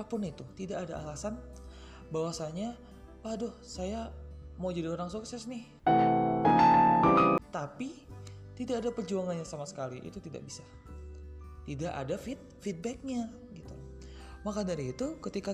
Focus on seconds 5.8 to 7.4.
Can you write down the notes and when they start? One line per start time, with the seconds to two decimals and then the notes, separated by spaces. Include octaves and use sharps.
5.86 C3 E3 A3 F#5
6.44 C#3 F3 A#3 D#4 G#5
6.59 A5
6.74 A5
7.03 C#3 E3 G3 C4 D6
7.17 D#6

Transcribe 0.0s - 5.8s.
pun itu tidak ada alasan bahwasanya waduh saya mau jadi orang sukses nih.